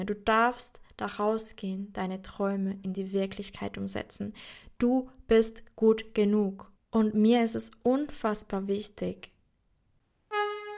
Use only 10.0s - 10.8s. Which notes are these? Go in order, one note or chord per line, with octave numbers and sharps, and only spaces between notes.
G#4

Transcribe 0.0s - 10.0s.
Du darfst da rausgehen, deine Träume in die Wirklichkeit umsetzen. Du bist gut genug. Und mir ist es unfassbar wichtig,